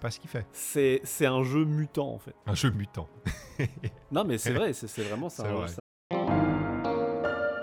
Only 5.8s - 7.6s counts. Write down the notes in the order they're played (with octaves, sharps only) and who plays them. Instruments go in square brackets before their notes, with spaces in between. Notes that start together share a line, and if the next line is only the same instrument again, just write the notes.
[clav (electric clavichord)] F3 G3 C4
[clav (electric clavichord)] G1 [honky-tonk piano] E2 D#3 F5
[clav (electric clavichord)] A#3 C#4
[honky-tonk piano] D5 F6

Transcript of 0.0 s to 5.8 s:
pas ce qu'il fait. C'est c'est un jeu mutant en fait. Un jeu mutant. Non, mais c'est vrai, c'est vraiment c'est C'est un, vrai.